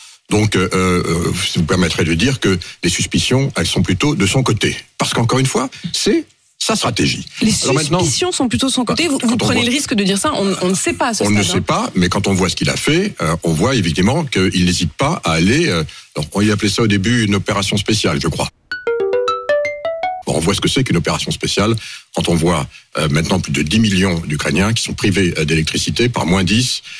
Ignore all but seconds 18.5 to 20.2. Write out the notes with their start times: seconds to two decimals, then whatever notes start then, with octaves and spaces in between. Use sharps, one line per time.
18.72 F#6
18.87 A#4
19.00 G4
19.13 B4
19.28 E6
19.49 D5
19.65 C7
19.85 E5
20.03 F#5